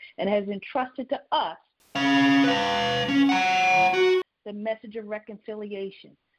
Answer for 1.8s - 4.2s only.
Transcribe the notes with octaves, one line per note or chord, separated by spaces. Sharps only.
C#4 F5
B4 F5
C#4
F#5 A#5
F#4